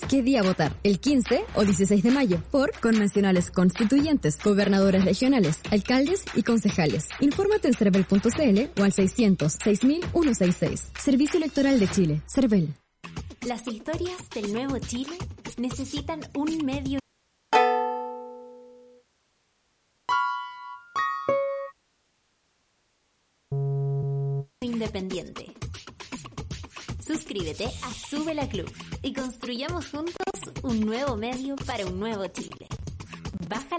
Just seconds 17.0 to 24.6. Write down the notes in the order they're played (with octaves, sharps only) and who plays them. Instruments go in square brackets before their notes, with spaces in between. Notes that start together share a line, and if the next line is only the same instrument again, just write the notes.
[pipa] B3 A4
[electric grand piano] B5 C#6 F6
C#6 D#6 A#6
[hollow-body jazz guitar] C#5
[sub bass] C#3
C#3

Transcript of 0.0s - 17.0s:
qué día votar, el 15 o 16 de mayo, por convencionales constituyentes, gobernadores regionales, alcaldes y concejales. Infórmate en cervel.cl o al 600 6166. Servicio Electoral de Chile, Cervel. Las historias del nuevo Chile necesitan un medio